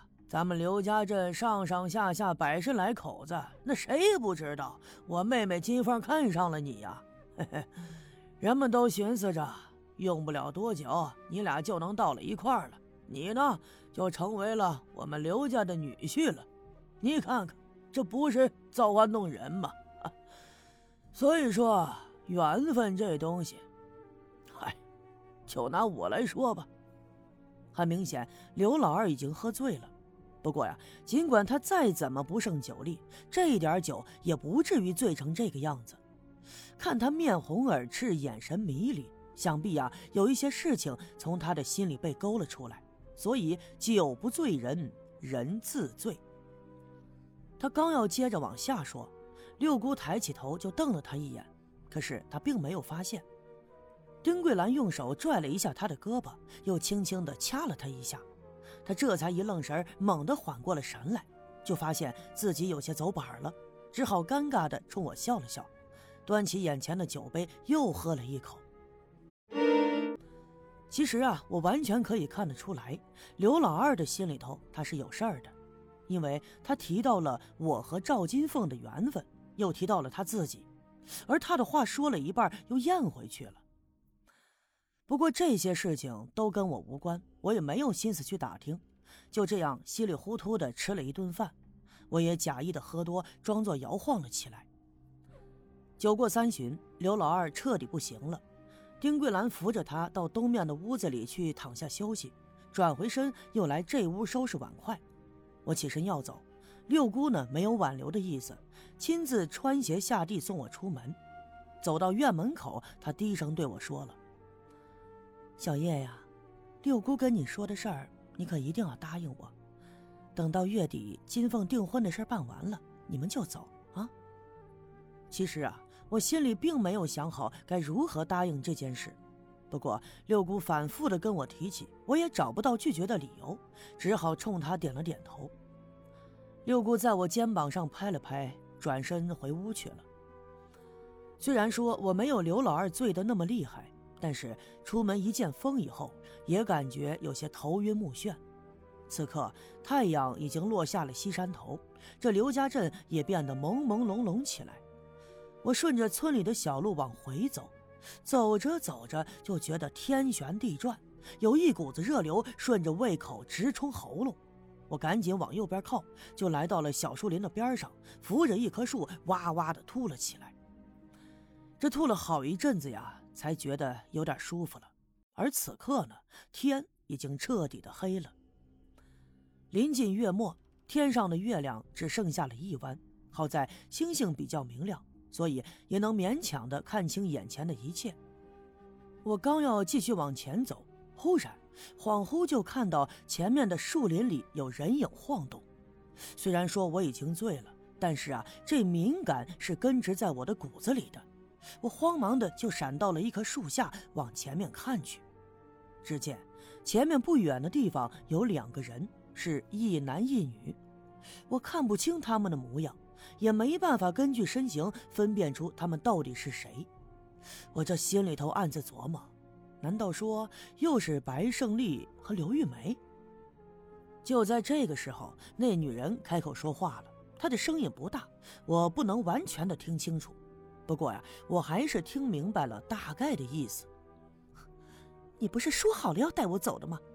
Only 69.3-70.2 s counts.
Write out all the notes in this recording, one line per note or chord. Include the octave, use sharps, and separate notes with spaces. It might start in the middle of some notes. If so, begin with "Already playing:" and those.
A3 D4 D#4 A#4 B4